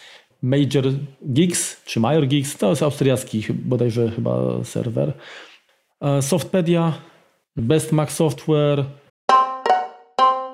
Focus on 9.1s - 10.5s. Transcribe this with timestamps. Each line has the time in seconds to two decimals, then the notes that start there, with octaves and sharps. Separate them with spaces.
9.29 C4
9.66 A#4 F#5
10.19 C4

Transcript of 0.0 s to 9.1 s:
Major Geeks czy Major Geeks, to jest austriacki bodajże chyba serwer. Softpedia, Best Mac Software,